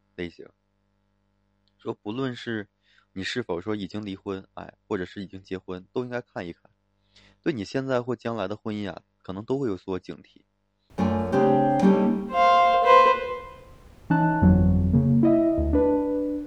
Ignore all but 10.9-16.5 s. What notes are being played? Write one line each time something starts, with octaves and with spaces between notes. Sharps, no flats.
F#2 A3 F4 D5 G#5
C#3 C4 D4 G4
G3 A#3 C#4 D#4 G4 A4
C5 F5
B4 C5
E3 C#4 D#4 A5 F#6
G1 F2 E3 F#3
C#3 A#3
E4 D#5 E5
D2
D4 B4